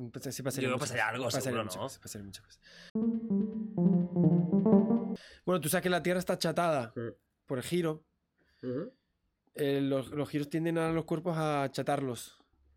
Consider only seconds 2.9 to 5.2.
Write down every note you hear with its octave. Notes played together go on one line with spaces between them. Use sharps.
A3
A#3
G3
A3
F3
G3
F3
F3
D#3
F3
G3
A3
G3
A#3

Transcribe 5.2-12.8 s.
Bueno, tú sabes que la Tierra está achatada Sí. por el giro. Eh, los, los giros tienden a los cuerpos a achatarlos.